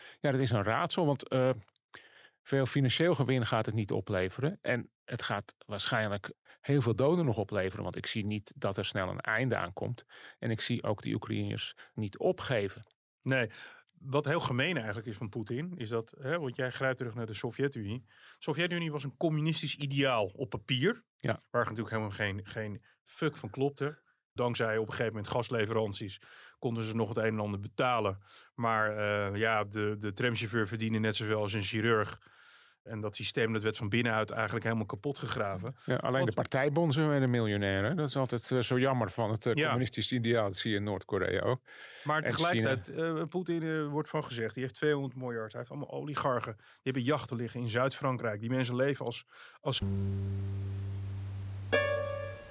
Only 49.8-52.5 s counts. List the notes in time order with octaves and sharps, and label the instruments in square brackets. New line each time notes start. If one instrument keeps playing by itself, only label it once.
[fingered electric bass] G2
[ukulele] C#5 D5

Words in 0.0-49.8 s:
ja, dat is een raadsel, want uh, veel financieel gewin gaat het niet opleveren. En het gaat waarschijnlijk heel veel doden nog opleveren, want ik zie niet dat er snel een einde aankomt. En ik zie ook die Oekraïners niet opgeven. Nee, wat heel gemeen eigenlijk is van Poetin, is dat, hè, want jij grijpt terug naar de Sovjet-Unie. De Sovjet-Unie was een communistisch ideaal op papier, ja. waar natuurlijk helemaal geen, geen fuck van klopte. Dankzij op een gegeven moment gasleveranties konden ze nog het een en ander betalen. Maar uh, ja, de, de tramchauffeur verdiende net zoveel als een chirurg. En dat systeem dat werd van binnenuit eigenlijk helemaal kapot gegraven. Ja, alleen Want, de partijbonzen en de miljonairen. Dat is altijd uh, zo jammer van het uh, ja. communistische ideaal. Dat zie je in Noord-Korea ook. Maar tegelijkertijd, uh, Poetin wordt van gezegd, die heeft 200 miljard. Hij heeft allemaal oligarchen. Die hebben jachten liggen in Zuid-Frankrijk. Die mensen leven als, als